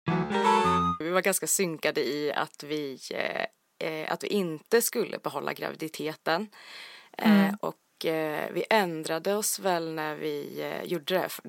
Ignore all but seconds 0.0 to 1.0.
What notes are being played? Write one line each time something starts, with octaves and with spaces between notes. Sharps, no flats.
D2 E3 F#3
G3 G#3 A#4
F#3 A4 B5
F2 D#6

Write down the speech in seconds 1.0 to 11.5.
vi var ganska synkade i att vi, eh, eh, att vi inte skulle behålla graviditeten. Eh, och eh, vi ändrade oss väl när vi eh, gjorde det